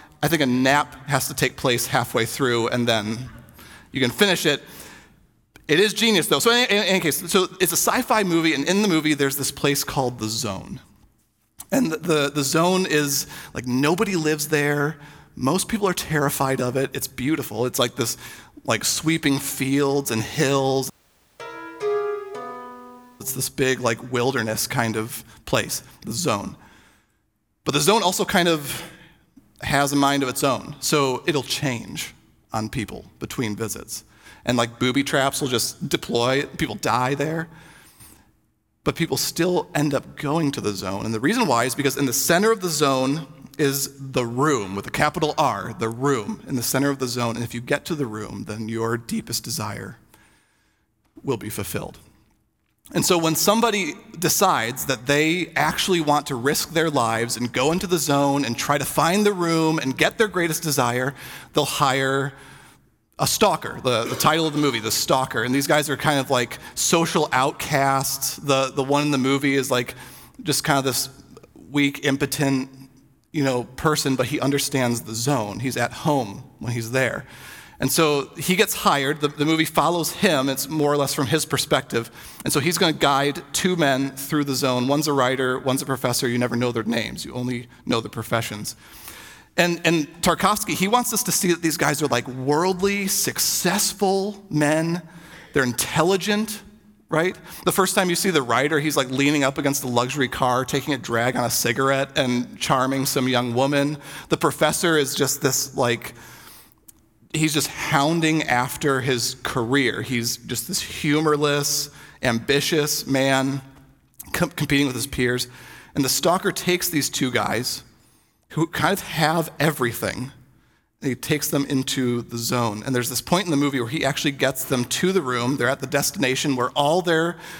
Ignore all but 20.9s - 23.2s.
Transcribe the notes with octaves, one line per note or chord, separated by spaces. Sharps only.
E4 A#4
G4 G#4 F5
B3